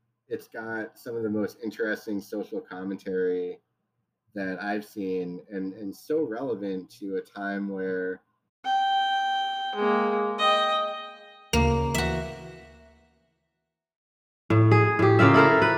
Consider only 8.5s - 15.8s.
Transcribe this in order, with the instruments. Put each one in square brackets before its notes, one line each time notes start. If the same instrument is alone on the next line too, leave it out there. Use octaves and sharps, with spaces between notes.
[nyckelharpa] G5
G#3 A#3
D#5 G5
[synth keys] D2 C#3 [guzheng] A#3
[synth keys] E3 [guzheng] F#4 E5
[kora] A2
G#4
A2 G4
C#3 A#3 F4 E5
E4 A4 A#4 C5
B4